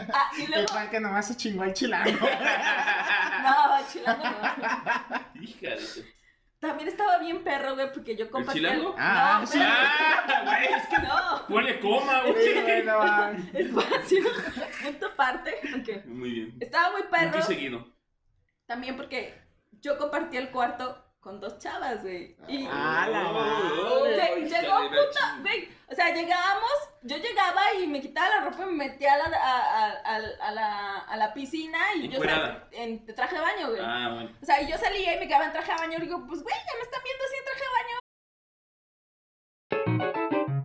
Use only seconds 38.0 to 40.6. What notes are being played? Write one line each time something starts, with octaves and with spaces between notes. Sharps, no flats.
G#4 A4 C#5
A#2 F3 D#4 F#4
F#4 G#4 A#4 C#5 D5 F#5
E4 A4 E5 A5
D4 D#4 G4 A4 C5 D5
C#3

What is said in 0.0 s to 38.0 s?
Ah, y El luego. cual que nomás se chingó al chilango. No, chilango no. Su- También estaba bien perro, güey, porque yo compartí. chilango? Ah, no, sí. espérate. Ah, güey, es que No, ponle coma, Sí, güey. güey, no mames. espacio, punto aparte. ok. Muy bien. Estaba muy perro. y seguido. También porque yo compartí el cuarto con dos chavas, güey. Y Ah, la Oh, llegó chingada. güey. O sea, llegábamos, yo llegaba y me quitaba la ropa y me metía a la, a, a- a- a la, a la piscina y yo Encuerada. sal- en traje de baño, güey. Ah, bueno. O sea, y yo salía y me quedaba en traje de baño y digo, pues, güey, ya me están viendo así en traje de baño.